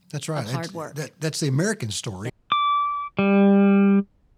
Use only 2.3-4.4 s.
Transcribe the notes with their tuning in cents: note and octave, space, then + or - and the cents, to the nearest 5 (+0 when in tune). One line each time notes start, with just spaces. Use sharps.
D6 -20
G3 +20